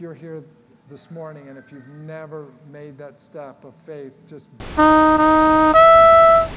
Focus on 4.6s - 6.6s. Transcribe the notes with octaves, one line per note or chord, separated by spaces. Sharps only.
D#4
D#4
E5